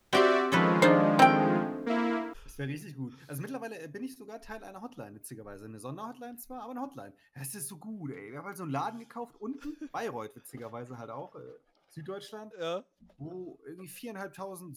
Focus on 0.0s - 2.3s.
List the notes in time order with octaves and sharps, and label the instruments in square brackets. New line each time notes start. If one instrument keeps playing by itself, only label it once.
[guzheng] C4 G4 C6 [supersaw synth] F#4 D5 E5
[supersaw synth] D#3 F3 G#3 [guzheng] C#4 A4 B4
[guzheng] D4 D#4 F4 [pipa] C5
[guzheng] A3 [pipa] C4 G5
[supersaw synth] A#3 E4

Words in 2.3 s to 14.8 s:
Das wäre richtig gut. Also mittlerweile äh, bin ich sogar Teil einer Hotline, witzigerweise. Eine Sonderhotline zwar, aber eine Hotline. Das ist so gut, ey. Wir haben halt so einen Laden gekauft, unten, Bayreuth, witzigerweise halt auch, äh, Süddeutschland, Ja. wo irgendwie viereinhalbtausend